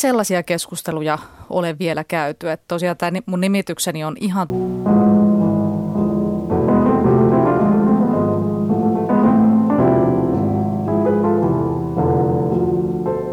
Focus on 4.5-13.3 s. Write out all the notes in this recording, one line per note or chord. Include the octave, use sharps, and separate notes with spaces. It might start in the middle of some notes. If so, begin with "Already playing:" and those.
Already playing: B1 B2
A1 G#2 F3 G#3
G#1 G#2 E3
E2 D3 F3 G#3
F1 E2 B2 A3
G#3 B3
A3 C4
D2 C3 F3 A3
A3
C4 E4
D4 F4
G#1 G#2 F3 G#3
A3
A3 C4
G#3 B3
G#1 G#2 F3 G#3
G#3
A1 A2 F3 A3
A3
A3
G#3 B3
A1 A2 E3 A3 C4
D4
E1 D2 C3 F3 C4 E4
G#1 G#2 F3
G#1 G#2 F3 E4 G#4
G#4 B4
F4 A4
E2 C3 E3
F1 E2 D3 F3
D2 D3 F3
B2 A4 C5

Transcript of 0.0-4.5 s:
sellaisia keskusteluja ole vielä käyty. Että tosiaan tämä mun nimitykseni on ihan